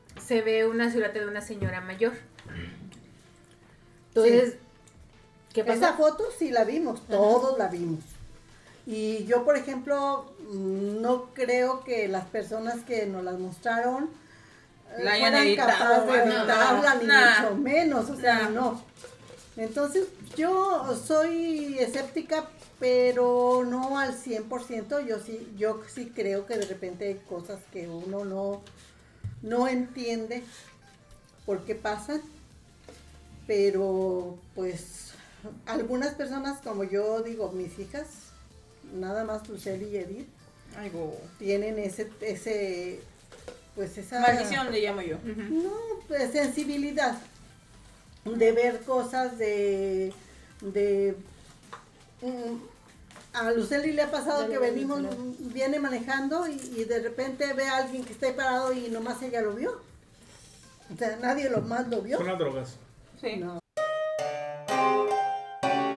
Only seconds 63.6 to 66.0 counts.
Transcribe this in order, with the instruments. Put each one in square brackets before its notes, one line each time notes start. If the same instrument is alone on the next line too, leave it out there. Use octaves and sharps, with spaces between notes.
[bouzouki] D#5
D3
G#3 C4 G4 C5
F5 G5
A3 C#4 F#4 G4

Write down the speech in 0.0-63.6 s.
se ve una silueta de una señora mayor. Entonces, ¿qué Esa pasa? foto sí la vimos, todos la vimos. Y yo, por ejemplo, mm, no creo que las personas que nos las mostraron fueran editado, capaces de editarla, no, ni nah. mucho menos, o sea, Nah. no. Entonces, yo soy escéptica, pero no al 100%, yo sí, yo sí creo que de repente hay cosas que uno no, no entiende por qué pasan, pero pues algunas personas, como yo digo, mis hijas, nada más Luceli y Edith, Ay, tienen ese, ese, pues esa... Maldición le llamo yo. No, pues sensibilidad de ver cosas de, de, mm, a Luceli le ha pasado Dale, que venimos, viene manejando y, y de repente ve a alguien que está ahí parado y nomás ella lo vio. O sea, nadie lo más lo vio. Son las drogas. Sí. No.